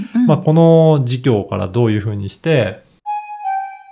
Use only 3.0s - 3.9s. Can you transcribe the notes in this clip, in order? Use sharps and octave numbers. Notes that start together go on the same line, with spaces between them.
G#5
G5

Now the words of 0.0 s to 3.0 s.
まあこの事業からどういうふうにして、